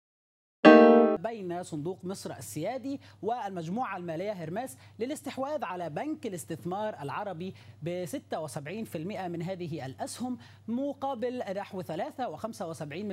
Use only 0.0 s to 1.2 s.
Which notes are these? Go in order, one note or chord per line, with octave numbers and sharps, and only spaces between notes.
A3 A#3 D#4 G4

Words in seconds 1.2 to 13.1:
بين صندوق مصر السيادي والمجموعة المالية هرماس للاستحواذ على بنك الاستثمار العربي ب 76% من هذه الأسهم مقابل نحو 3.75